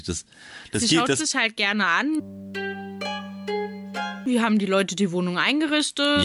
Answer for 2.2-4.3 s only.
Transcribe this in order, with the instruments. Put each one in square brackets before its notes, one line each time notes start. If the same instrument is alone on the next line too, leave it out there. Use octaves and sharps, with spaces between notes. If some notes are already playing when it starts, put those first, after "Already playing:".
Already playing: [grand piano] G2
[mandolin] G4
D5 G#5
G#4
C5 F5 G#5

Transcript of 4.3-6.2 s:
Wie haben die Leute die Wohnung eingerichtet?